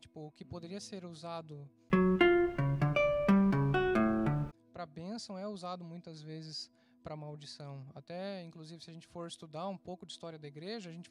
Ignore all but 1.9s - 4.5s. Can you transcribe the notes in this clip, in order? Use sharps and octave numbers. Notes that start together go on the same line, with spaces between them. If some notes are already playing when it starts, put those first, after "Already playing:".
F#3
F4
C#3
D3
D5
G3
C#3
F#4
A2
D3